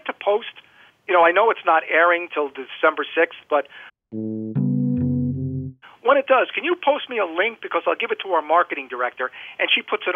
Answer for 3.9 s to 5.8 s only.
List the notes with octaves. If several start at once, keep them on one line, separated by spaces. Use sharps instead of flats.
A2
C#3 G3 B3
F#2 C#3
C3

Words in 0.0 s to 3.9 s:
to post. You know, I know it's not airing till December sixth, but